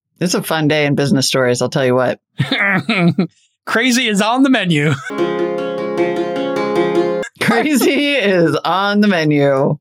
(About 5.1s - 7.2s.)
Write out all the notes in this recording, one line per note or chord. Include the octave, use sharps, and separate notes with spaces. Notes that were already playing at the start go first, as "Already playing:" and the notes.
Already playing: G#3 C#4
F3
F4
C#4
G#3
F3
F4
C#4
G#3
F3
F4